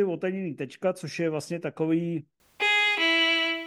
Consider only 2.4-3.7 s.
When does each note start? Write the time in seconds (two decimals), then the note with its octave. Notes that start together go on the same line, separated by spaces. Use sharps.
2.60 G#4
2.99 E4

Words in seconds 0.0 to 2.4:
otajněný tečka, což je vlastně takový